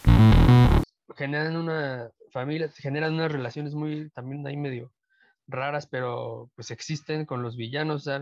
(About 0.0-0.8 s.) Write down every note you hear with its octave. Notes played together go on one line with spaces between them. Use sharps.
A#1
A2
E1
B2
D1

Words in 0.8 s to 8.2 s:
generan una familia, generan unas relaciones muy también ahí medio raras, pero pues existen con los villanos.